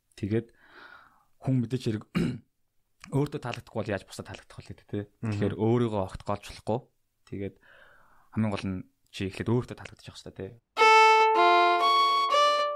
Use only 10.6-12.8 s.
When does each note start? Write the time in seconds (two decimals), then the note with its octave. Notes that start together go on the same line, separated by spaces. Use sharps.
10.77 A4
11.35 F4
11.82 C#6
12.30 D5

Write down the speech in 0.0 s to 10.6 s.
Тэгээд хүн мэдээч хэрэг өөртөө таалагдахгүй бол яаж бусдад таалагдах вэ тий. Тэгэхээр өөрийгөө огт голж болохгүй. Тэгээд хамгийн гол нь чи эхлээд өөртөө таалагдчих хэвээр тий.